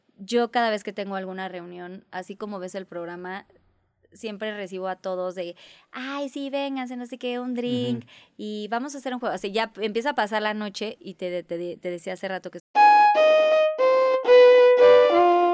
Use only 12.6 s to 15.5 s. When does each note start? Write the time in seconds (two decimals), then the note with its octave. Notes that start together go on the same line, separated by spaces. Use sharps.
12.77 G#5
13.16 D#5
13.80 C5
14.26 B4
14.79 B4 D5
15.13 F4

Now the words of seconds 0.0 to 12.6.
Yo cada vez que tengo alguna reunión, así como ves el programa, siempre recibo a todos de, ay, sí, vénganse, no sé qué, un drink, y vamos a hacer un juego. Así ya empieza a pasar la noche, y te, te, te decía hace rato que